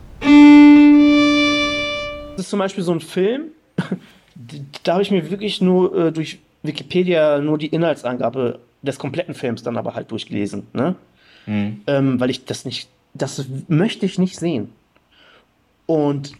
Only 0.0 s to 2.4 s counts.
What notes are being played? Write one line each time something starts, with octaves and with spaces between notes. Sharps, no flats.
D4
D5